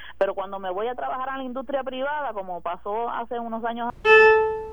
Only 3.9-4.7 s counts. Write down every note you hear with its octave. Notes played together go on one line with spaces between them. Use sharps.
A4